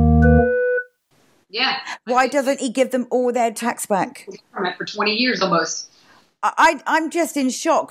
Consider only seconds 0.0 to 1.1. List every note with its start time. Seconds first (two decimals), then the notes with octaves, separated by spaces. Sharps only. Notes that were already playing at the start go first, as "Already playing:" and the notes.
Already playing: D#2 D#3 A#3
0.23 B4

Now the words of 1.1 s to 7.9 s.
Yeah. Why doesn't he give them all their tax back? For 20 years almost. I, I'm just in shock.